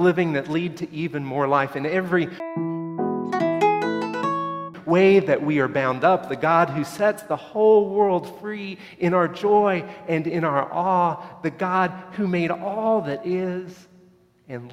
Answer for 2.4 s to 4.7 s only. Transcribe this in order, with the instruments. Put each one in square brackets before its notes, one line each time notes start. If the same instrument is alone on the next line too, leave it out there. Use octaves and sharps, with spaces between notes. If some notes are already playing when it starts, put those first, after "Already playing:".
Already playing: [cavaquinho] E4
[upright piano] E3
G#3 B3 F#4
[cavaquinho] F#4
[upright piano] E3 [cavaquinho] E4
[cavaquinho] G#4
[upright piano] A3 E4 [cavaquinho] B4
[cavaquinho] A4
B4
[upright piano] E3 [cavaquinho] C#5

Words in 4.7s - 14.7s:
way that we are bound up, the God who sets the whole world free in our joy and in our awe, the God who made all that is and